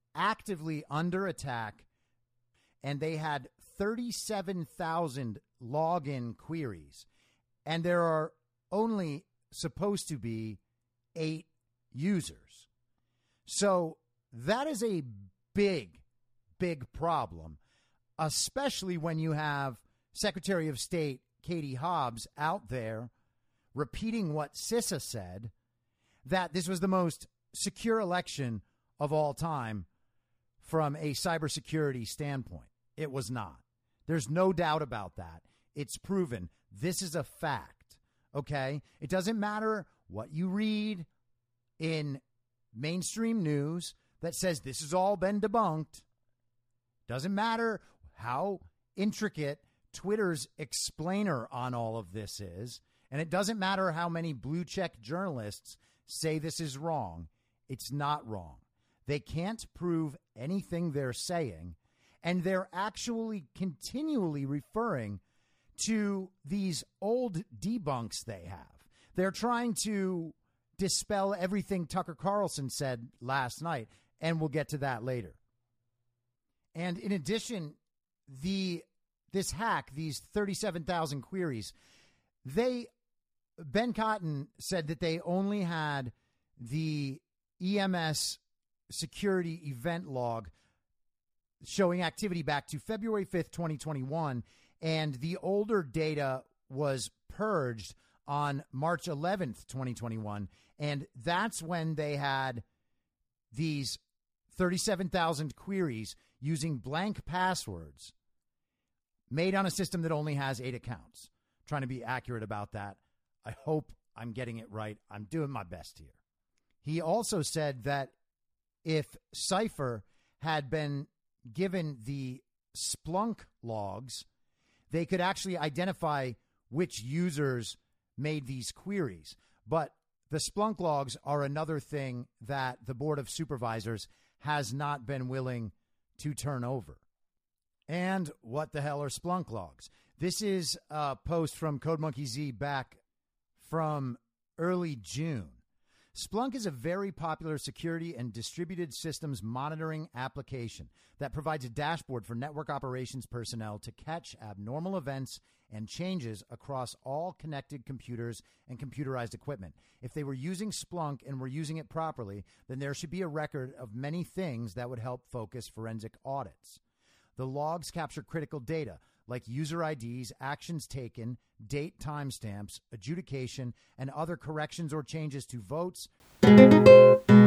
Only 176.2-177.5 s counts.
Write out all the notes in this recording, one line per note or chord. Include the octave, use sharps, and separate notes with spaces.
B2 G#3 B3
C4
D#4
C5
B2 G#3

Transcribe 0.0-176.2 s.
actively under attack, and they had 37,000 login queries. And there are only supposed to be eight users. So that is a big, big problem, especially when you have Secretary of State Katie Hobbs out there repeating what CISA said that this was the most secure election of all time from a cybersecurity standpoint. It was not. There's no doubt about that. It's proven. This is a fact. Okay. It doesn't matter what you read in mainstream news that says this has all been debunked. Doesn't matter how intricate Twitter's explainer on all of this is. And it doesn't matter how many blue check journalists say this is wrong. It's not wrong. They can't prove anything they're saying. And they're actually continually referring to these old debunks they have. They're trying to dispel everything Tucker Carlson said last night, and we'll get to that later. And in addition, the this hack, these 37,000 queries, they Ben Cotton said that they only had the EMS security event log showing activity back to February 5th, 2021 and the older data was purged on March 11th, 2021. And that's when they had these 37,000 queries using blank passwords made on a system that only has eight accounts. Trying to be accurate about that. I hope I'm getting it right. I'm doing my best here. He also said that if Cyfir had been given the Splunk logs they could actually identify which users made these queries. But the Splunk logs are another thing that the Board of Supervisors has not been willing to turn over. And what the hell are Splunk logs? This is a post from CodeMonkey back from early June. Splunk is a very popular security and distributed systems monitoring application that provides a dashboard for network operations personnel to catch abnormal events and changes across all connected computers and computerized equipment. If they were using Splunk and were using it properly, then there should be a record of many things that would help focus forensic audits. The logs capture critical data like user IDs, actions taken, date timestamps, adjudication, and other corrections or changes to votes,